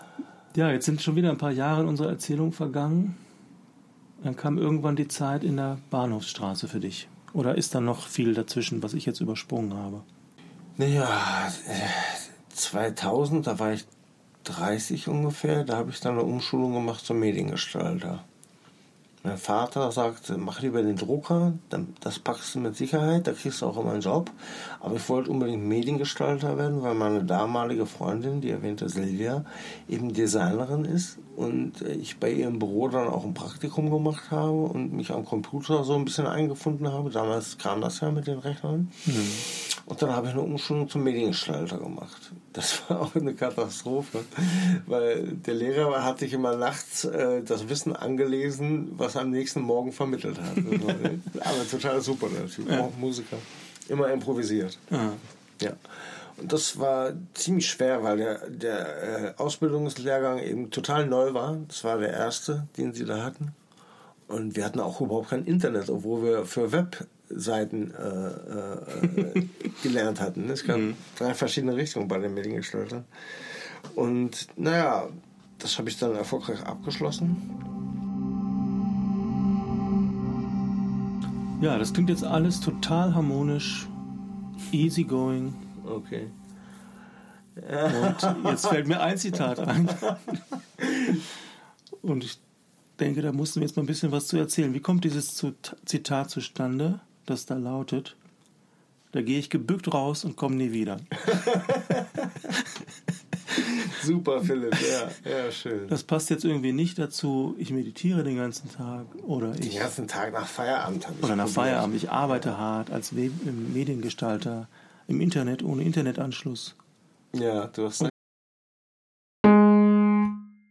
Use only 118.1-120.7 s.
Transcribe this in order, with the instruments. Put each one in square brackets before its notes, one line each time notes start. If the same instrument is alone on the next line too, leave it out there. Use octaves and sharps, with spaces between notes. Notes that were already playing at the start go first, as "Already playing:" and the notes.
[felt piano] G#3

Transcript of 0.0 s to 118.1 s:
Ja, jetzt sind schon wieder ein paar Jahre in unserer Erzählung vergangen. Dann kam irgendwann die Zeit in der Bahnhofsstraße für dich. Oder ist da noch viel dazwischen, was ich jetzt übersprungen habe? Naja, 2000, da war ich 30 ungefähr, da habe ich dann eine Umschulung gemacht zum Mediengestalter. Mein Vater sagte, mach lieber den Drucker, das packst du mit Sicherheit, da kriegst du auch immer einen Job. Aber ich wollte unbedingt Mediengestalter werden, weil meine damalige Freundin, die erwähnte Silvia, eben Designerin ist und ich bei ihr im Büro dann auch ein Praktikum gemacht habe und mich am Computer so ein bisschen eingefunden habe. Damals kam das ja mit den Rechnern. Mhm. Und dann habe ich eine Umschulung zum Mediengestalter gemacht. Das war auch eine Katastrophe, weil der Lehrer hat sich immer nachts äh, das Wissen angelesen, was er am nächsten Morgen vermittelt hat. Also, aber total super, der Typ, ja. auch Musiker. Immer improvisiert. Ja. ja. Und das war ziemlich schwer, weil der, der äh, Ausbildungslehrgang eben total neu war. Das war der erste, den sie da hatten. Und wir hatten auch überhaupt kein Internet, obwohl wir für Webseiten äh, äh, gelernt hatten. Es gab mhm. drei verschiedene Richtungen bei den Mediengestaltern. Und naja, das habe ich dann erfolgreich abgeschlossen. Ja, das klingt jetzt alles total harmonisch, easy going. Okay. Und jetzt fällt mir ein Zitat ein. Und ich denke, da mussten wir jetzt mal ein bisschen was zu erzählen. Wie kommt dieses Zitat zustande, das da lautet, da gehe ich gebückt raus und komme nie wieder. Super, Philipp, ja, ja, schön. Das passt jetzt irgendwie nicht dazu, ich meditiere den ganzen Tag oder ich. Den ganzen Tag nach Feierabend habe ich. Oder nach Feierabend. Ich arbeite hart als Mediengestalter im Internet ohne Internetanschluss. Ja, du hast recht.